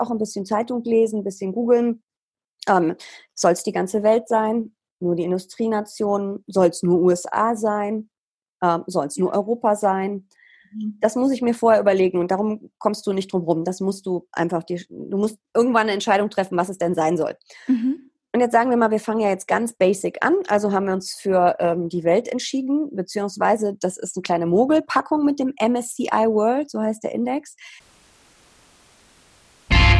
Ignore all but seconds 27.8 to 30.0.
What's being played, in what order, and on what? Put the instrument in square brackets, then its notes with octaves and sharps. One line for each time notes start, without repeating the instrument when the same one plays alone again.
[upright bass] B1 G2 [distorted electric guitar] F4 A4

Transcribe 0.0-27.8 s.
auch ein bisschen Zeitung lesen, ein bisschen googeln. Ähm, soll es die ganze Welt sein? Nur die Industrienationen? Soll es nur USA sein? Ähm, soll es nur Europa sein? Mhm. Das muss ich mir vorher überlegen und darum kommst du nicht drum rum. Das musst du einfach, die, du musst irgendwann eine Entscheidung treffen, was es denn sein soll. Mhm. Und jetzt sagen wir mal, wir fangen ja jetzt ganz basic an. Also haben wir uns für ähm, die Welt entschieden, beziehungsweise das ist eine kleine Mogelpackung mit dem MSCI World, so heißt der Index.